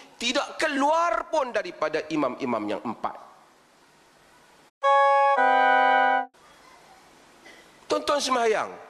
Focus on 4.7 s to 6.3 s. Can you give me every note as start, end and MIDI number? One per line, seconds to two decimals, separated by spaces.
4.84 5.35 73
4.84 5.35 80
5.36 6.20 60
5.36 6.20 71
5.36 6.20 75
5.36 6.20 78
5.36 6.20 79